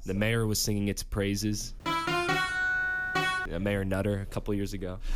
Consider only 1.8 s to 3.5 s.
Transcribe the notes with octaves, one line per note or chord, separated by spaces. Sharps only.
E4
F4
F#4
F#4